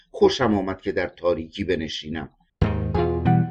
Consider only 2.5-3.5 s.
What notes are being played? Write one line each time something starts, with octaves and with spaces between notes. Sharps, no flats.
D#2 G#2 D#3
E2 B2 F4 G#4
B2 E3 G3 F#5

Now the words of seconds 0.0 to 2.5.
خوشم آمد که در تاریکی بنشینم.